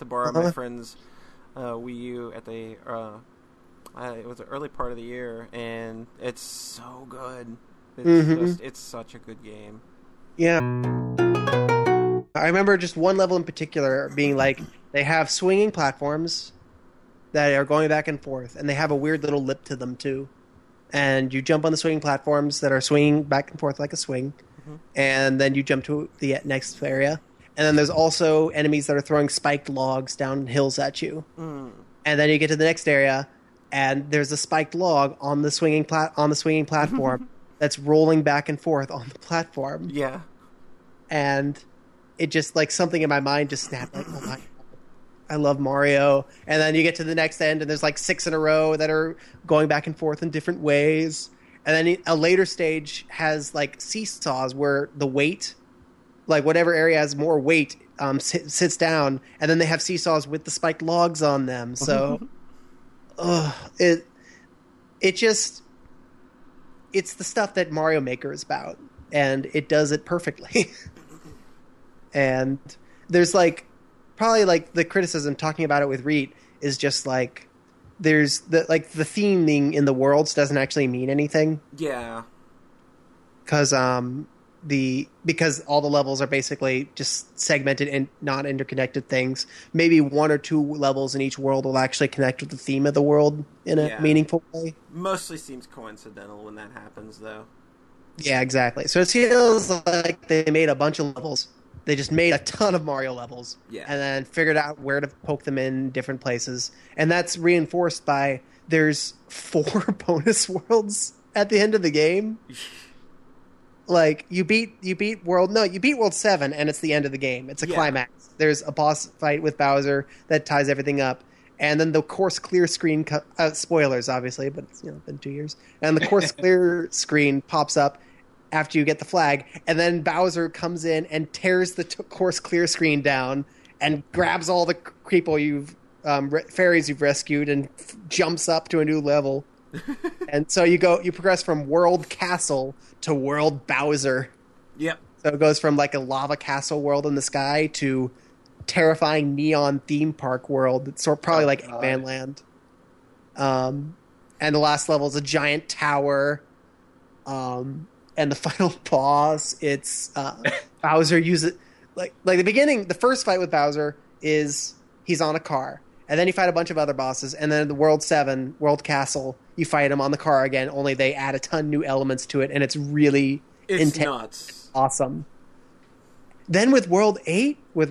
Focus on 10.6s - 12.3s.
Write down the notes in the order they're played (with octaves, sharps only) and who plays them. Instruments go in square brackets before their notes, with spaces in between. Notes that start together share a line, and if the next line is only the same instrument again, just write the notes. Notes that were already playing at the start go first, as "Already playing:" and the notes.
Already playing: [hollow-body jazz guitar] B2
B1
B1 F4
G#4
C#5
B2 B4
A#4
B1 F#4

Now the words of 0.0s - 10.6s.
to borrow my Uh-huh. friend's uh, Wii U at the uh, uh, it was the early part of the year, and it's so good. It's Mhm. just it's such a good game. Yeah,